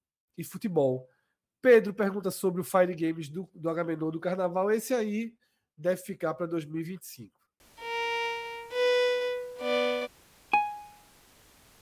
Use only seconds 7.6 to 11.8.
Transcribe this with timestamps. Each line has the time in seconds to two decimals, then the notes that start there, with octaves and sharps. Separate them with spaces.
7.81 A#4
8.73 B4
9.59 B3 D5
10.53 G#5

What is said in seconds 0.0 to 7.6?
e futebol. Pedro pergunta sobre o Fire Games do, do Agamenon do carnaval. Esse aí deve ficar para 2025,